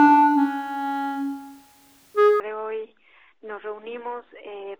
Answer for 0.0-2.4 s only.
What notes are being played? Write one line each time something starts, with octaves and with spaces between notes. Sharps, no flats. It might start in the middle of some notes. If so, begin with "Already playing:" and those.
Already playing: D4
C#4
G#4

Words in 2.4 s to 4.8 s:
de hoy nos reunimos eh,